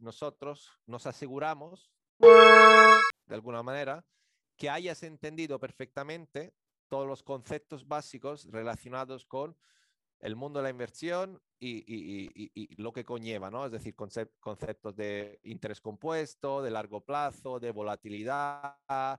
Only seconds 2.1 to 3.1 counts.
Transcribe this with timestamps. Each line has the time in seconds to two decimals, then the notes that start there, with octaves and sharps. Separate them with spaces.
2.23 A3 A#4 C#6 E6 G#6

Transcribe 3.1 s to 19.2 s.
de alguna manera que hayas entendido perfectamente todos los conceptos básicos relacionados con el mundo de la inversión y, lo que conlleva, ¿no? Es decir, conceptos de interés compuesto, de largo plazo, de volatilidad,